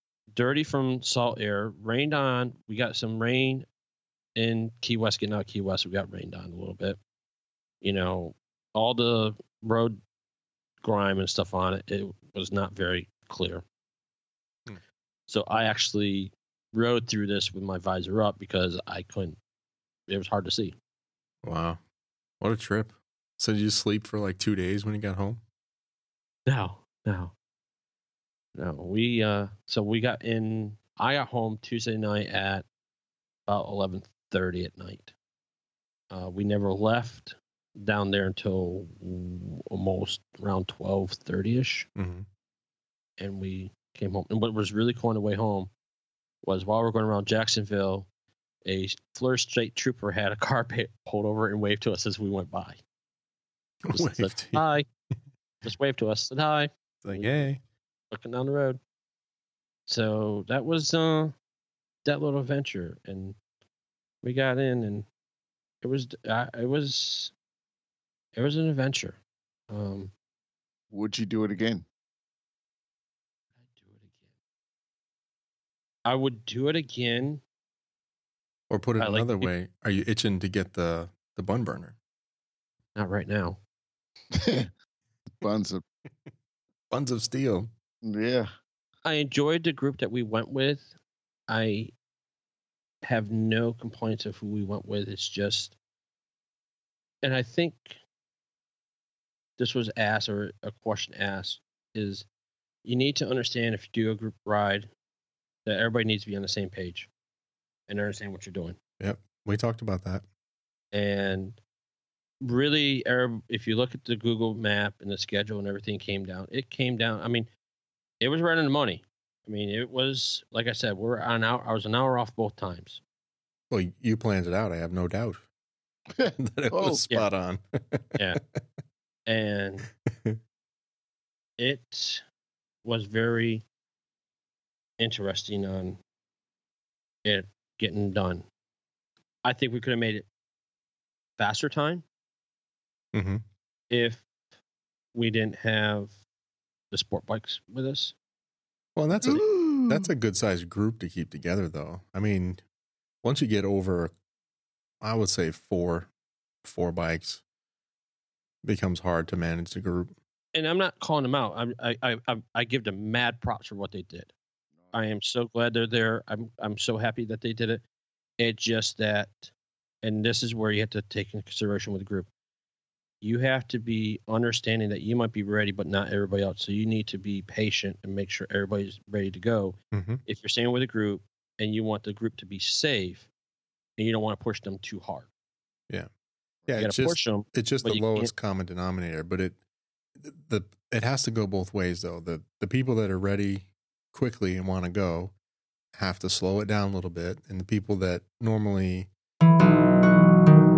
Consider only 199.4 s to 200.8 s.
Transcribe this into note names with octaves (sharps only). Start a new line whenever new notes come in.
E3
B1
F#4
D#3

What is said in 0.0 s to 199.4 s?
dirty from salt air, rained on. We got some rain in Key West, getting out of Key West. We got rained on a little bit. You know, all the road grime and stuff on it, it was not very clear. Hmm. So I actually rode through this with my visor up because I couldn't. It was hard to see. Wow. What a trip. So did you sleep for like two days when you got home? No, no, no. We uh, so we got in. I got home Tuesday night at about eleven thirty at night. Uh, we never left down there until almost around twelve thirty ish, hmm and we came home. And what was really cool on the way home was while we were going around Jacksonville, a Fleur State trooper had a car pulled over and waved to us as we went by. Just said, Waved. hi. Just waved to us. Said hi. like, yay. looking down the road. So that was uh, that little adventure, and we got in, and it was uh, it was it was an adventure. Um, Would you do it again? I'd do it again. I would do it again. Or put it I another the- way, are you itching to get the, the bun burner? Not right now. Buns of Buns of steel. yeah. I enjoyed the group that we went with. I have no complaints of who we went with. It's just, and I think this was asked or a question asked is you need to understand if you do a group ride that everybody needs to be on the same page and understand what you're doing. Yep. We talked about that. And really, Arab, if you look at the Google map and the schedule and everything came down, it came down. I mean, it was right on the money. I mean, it was like I said, we're an hour. I was an hour off both times. Well, you planned it out. I have no doubt that it Oh, was yeah. spot on. Yeah. And it was very interesting on it getting done. I think we could have made it faster time hmm if we didn't have the sport bikes with us. Well, that's a that's a good sized group to keep together, though. I mean, once you get over, I would say four four bikes, becomes hard to manage the group. And I'm not calling them out. I I I, I give them mad props for what they did. I am so glad they're there. I'm I'm so happy that they did it. It's just that, and this is where you have to take into consideration with the group. You have to be understanding that you might be ready, but not everybody else. So you need to be patient and make sure everybody's ready to go. hmm If you're staying with a group and you want the group to be safe, and you don't want to push them too hard, Yeah, you it's just push them. it's just the lowest common denominator, but it the it has to go both ways though. The the people that are ready quickly and want to go have to slow it down a little bit, and the people that normally